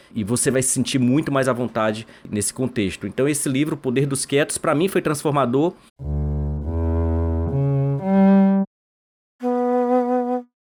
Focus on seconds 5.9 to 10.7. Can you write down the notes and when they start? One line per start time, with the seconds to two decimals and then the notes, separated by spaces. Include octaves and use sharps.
6.02 D2
6.63 E2
7.51 C#3
8.03 G3
9.41 B3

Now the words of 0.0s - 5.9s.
E, você vai se sentir muito mais à vontade nesse contexto. Então esse livro, Poder dos Quietos, para mim foi transformador,